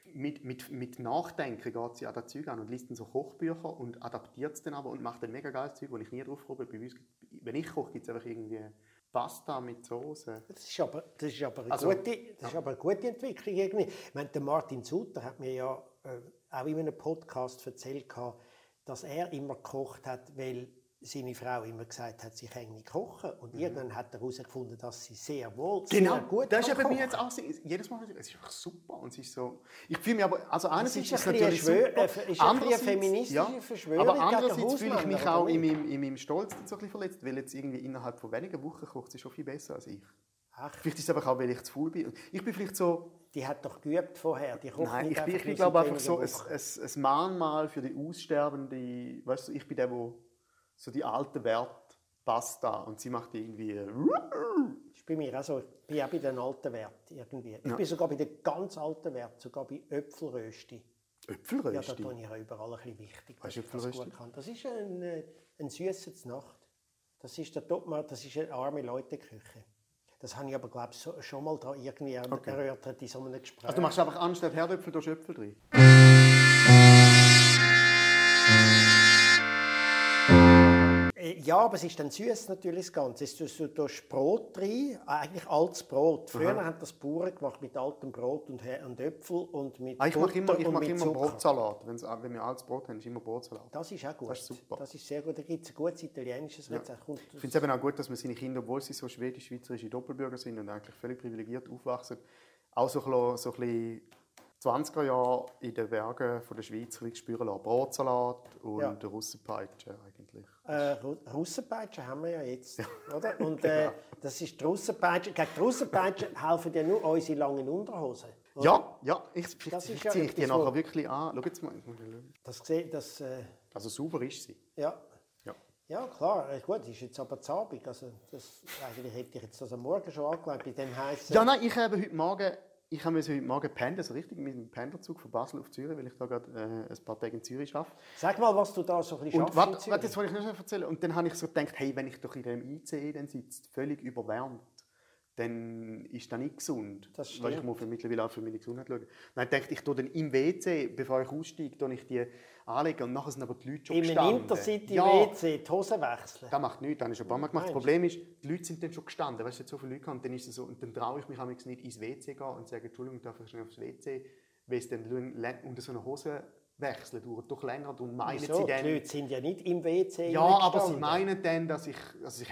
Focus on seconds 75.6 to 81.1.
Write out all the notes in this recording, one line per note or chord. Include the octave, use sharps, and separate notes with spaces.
C3 B3 D4 F4
B2
G#3 C4 F4
A2
A3 D4 A4 C5 F5
F2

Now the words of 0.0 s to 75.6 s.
mit, mit, mit Nachdenken geht sie an das Zeug an und liest dann so Kochbücher und adaptiert es dann aber und macht ein mega geiles Zeug, wo ich nie drauf komme. Bei uns, wenn ich koche, gibt es einfach irgendwie Pasta mit Soße. Das ist aber, das ist aber, eine, Also, gute, das ist aber eine gute Entwicklung. Irgendwie. Ich meine, der Martin Suter hat mir ja äh, auch in einem Podcast erzählt, dass er immer gekocht hat, weil seine Frau immer gesagt hat, sie kann nicht kochen. Und irgendwann hat er herausgefunden, dass sie sehr wohl, sehr gut Mhm. Genau. das ist eben mir jetzt auch so- jedes Mal, es ist einfach super und es ist so, ich fühle mich aber, also einerseits ist es natürlich super, äh, ist bisschen eine Andererseits- feministische Verschwörung aber andererseits fühle ich mich auch in meinem, in meinem Stolz so ein bisschen verletzt, weil jetzt irgendwie innerhalb von wenigen Wochen kocht sie schon viel besser als ich. Ach, Vielleicht ist es einfach auch, weil ich zu faul bin. Ich bin vielleicht so, die hat doch geübt vorher. Die kocht nein, nicht ich bin, ich nur bin glaube einfach so ein, ein, ein Mahnmal für die aussterbende, weißt du, ich bin der, wo so die alten Werte passt da und sie macht irgendwie Das ist bei mir auch so. Ich bin auch bei den alten Werten irgendwie. Ich bin sogar bei den ganz alten Werten, sogar bei Äpfelrösti. Ja, Äpfelrösti? da tue ich ja überall ein bisschen wichtig, ich das Äpfelrösti? gut kann. Das ist ein, äh, ein süßer zur Nacht. Das ist der Topmann, das ist eine arme Leute-Küche. Das habe ich aber, glaube ich, so, schon mal da irgendwie erörtert in so einem Gespräch. Also du machst einfach anstatt Herdöpfel durch Äpfel drin?